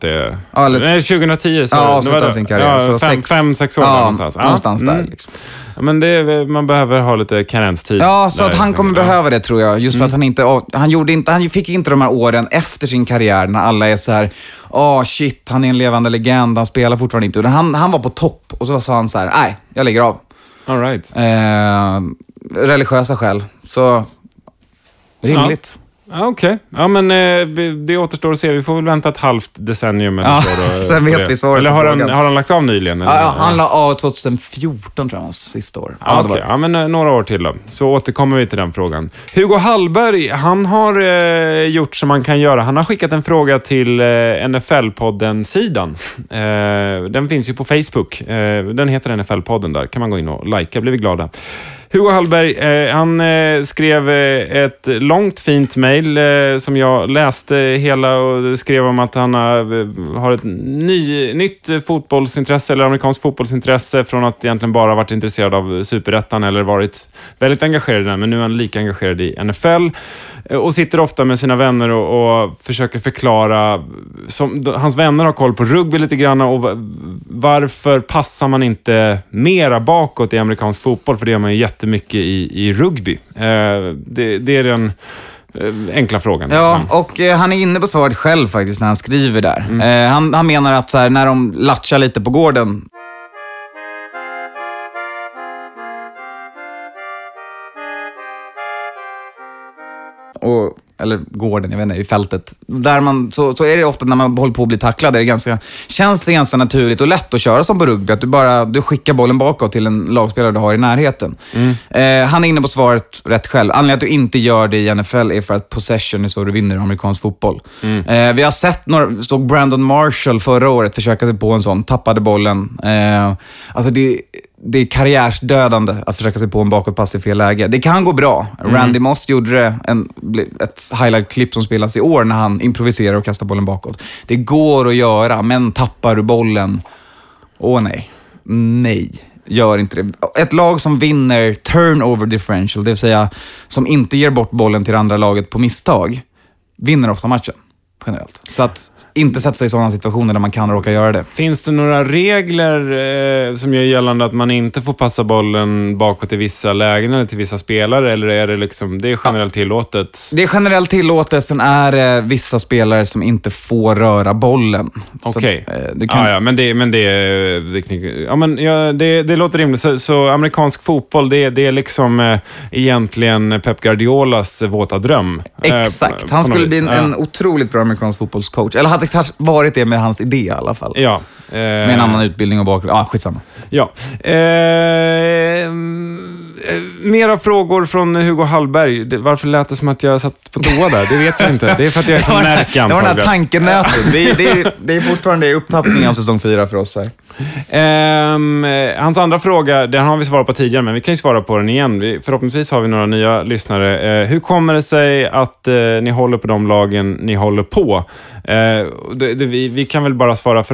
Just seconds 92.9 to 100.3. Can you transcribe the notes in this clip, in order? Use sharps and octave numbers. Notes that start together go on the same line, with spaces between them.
F4 A#4 D#5
G#4 D5 G#5
D#4 G#4 C5 D#5 G#5
C4 F4 G#4 C5 F5
F4 G#4 D5 G#5
F4 A#4 D5 F5
C4 F4 G#4
A#3 F4 G#4
C4 G4 C5 F5
D4 F4 C5 F5
G4 D5 F5
G4 A#4 D#5
D4 G#4 D#5 G#5
G4 C5 D#5 G5
G#4 D5 F5 G#5
G4 C5 G5
C4 G4 A#4
C4 D#4 A#4
C4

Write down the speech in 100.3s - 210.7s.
och, eller gården, jag vet inte, i fältet, där man, så, så är det ofta när man håller på att bli tacklad, är det ganska, känns det ganska naturligt och lätt att köra som på rugby, att du bara du skickar bollen bakåt till en lagspelare du har i närheten. Mm. Eh, han är inne på svaret rätt själv. Anledningen att du inte gör det i NFL är för att possession är så du vinner i amerikansk fotboll. Mm. Eh, vi har sett, några, såg Brandon Marshall förra året försöka sig på en sån, tappade bollen. Eh, alltså det, det är karriärsdödande att försöka sig på en bakåtpass i fel läge. Det kan gå bra. Randy Moss gjorde en, ett highlight-klipp som spelas i år när han improviserar och kastar bollen bakåt. Det går att göra, men tappar du bollen, åh nej. Nej, gör inte det. Ett lag som vinner turnover differential, det vill säga som inte ger bort bollen till det andra laget på misstag, vinner ofta matchen. Generellt. Så att inte sätta sig i sådana situationer där man kan råka göra det. Finns det några regler eh, som gör gällande att man inte får passa bollen bakåt i vissa lägen eller till vissa spelare? Eller är det liksom, det är generellt tillåtet? Det är generellt tillåtet, sen är det vissa spelare som inte får röra bollen. Okej. eh, du kan- Ja, ja, men det, men det, det, ja, men, ja, det, det låter rimligt. Så, så amerikansk fotboll, det, det är liksom eh, egentligen Pep Guardiolas våta dröm. eh, Exakt. Han skulle bli en, en otroligt bra amerikansk fotbollscoach. Eller hade kanske varit det med hans idé i alla fall. Ja. eh, Med en annan utbildning och bakgrund. Ja, skitsamma. Ja. Eh, eh, mera frågor från Hugo Hallberg. Det, varför lät det som att jag satt på toa där? Det vet jag inte. Det är för att jag är från Närke det var den här antagligen. tankenötet. Det, är- det, är- det är fortfarande upptappningen av säsong fyra för oss här. Eh, hans andra fråga, den har vi svarat på tidigare, men vi kan ju svara på den igen. Vi, förhoppningsvis har vi några nya lyssnare. Eh, hur kommer det sig att eh, ni håller på de lagen ni håller på? Eh, det, det, vi, vi kan väl bara svara för